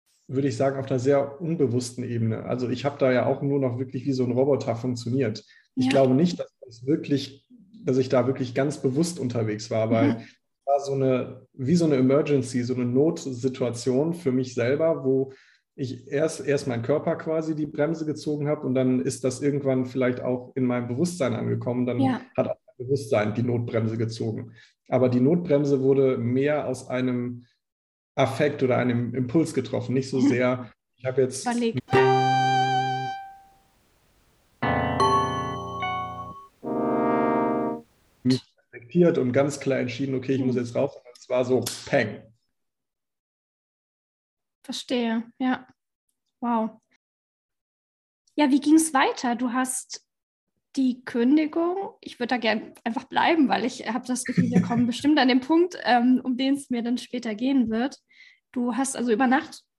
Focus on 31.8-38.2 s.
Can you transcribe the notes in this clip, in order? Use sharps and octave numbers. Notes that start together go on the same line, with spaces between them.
C3 G4 G5 A#5
F2 A#2 C#3 A3 B3
G4 A5 C6 C#6
F#5
D2 C3 A#3 D#4